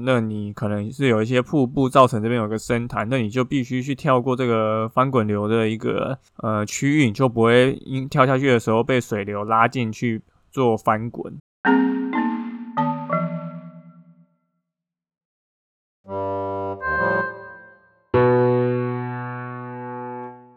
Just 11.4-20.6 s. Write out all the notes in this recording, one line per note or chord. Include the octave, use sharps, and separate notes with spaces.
G3 A#3 C4 G#4 A#5
A#3 B3 D#4
D#3 B3 A5
E3 F3
G2 G3
D#2 C5
A2 F3 G3
B2 B3 F#4